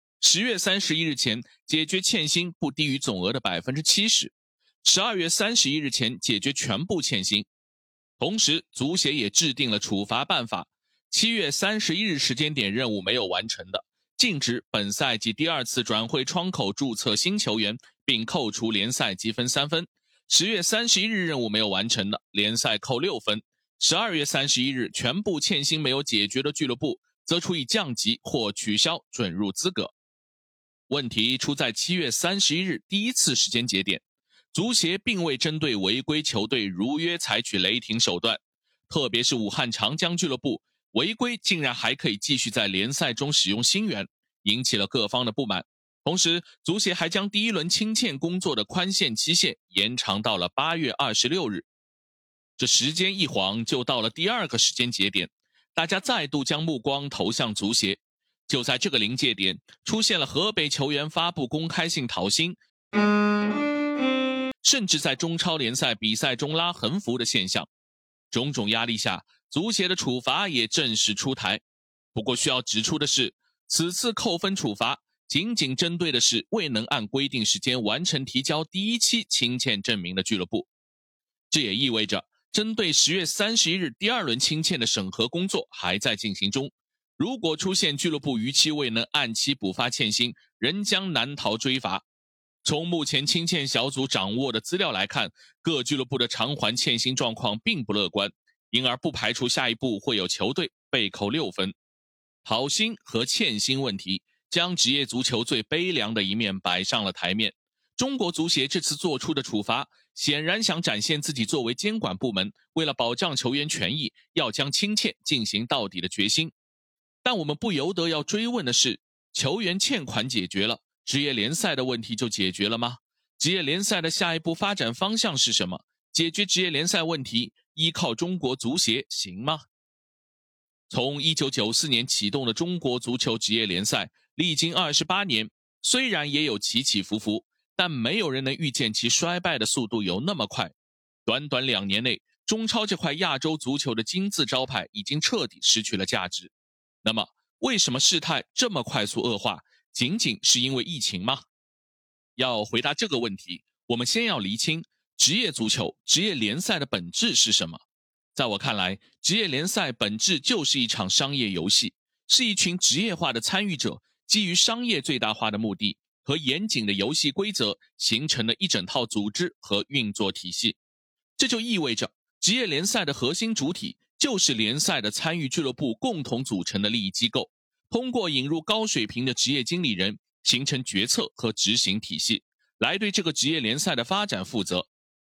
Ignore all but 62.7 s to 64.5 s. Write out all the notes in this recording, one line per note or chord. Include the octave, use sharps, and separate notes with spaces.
G#3
D4
C4